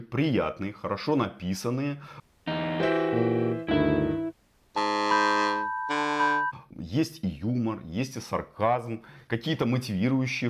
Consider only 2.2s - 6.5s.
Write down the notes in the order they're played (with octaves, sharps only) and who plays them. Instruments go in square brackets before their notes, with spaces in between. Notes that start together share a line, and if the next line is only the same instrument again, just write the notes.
[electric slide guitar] E2 D#4
[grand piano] E3 C5 E5 [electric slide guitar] F#4 G4
[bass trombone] A#2
[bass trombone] D2 [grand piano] G2 D#3 [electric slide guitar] E4 E5
[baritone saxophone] G#2 [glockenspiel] A5
[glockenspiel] B5 G6
[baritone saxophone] D3
[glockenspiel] B5 G6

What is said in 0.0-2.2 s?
приятные, хорошо написанные,